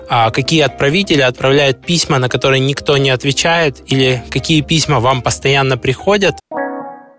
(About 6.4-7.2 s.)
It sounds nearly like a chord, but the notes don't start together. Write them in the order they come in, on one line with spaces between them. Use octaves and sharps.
D#4 B3 C#4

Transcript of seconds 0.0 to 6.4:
какие отправители отправляют письма, на которые никто не отвечает, или какие письма вам постоянно приходят,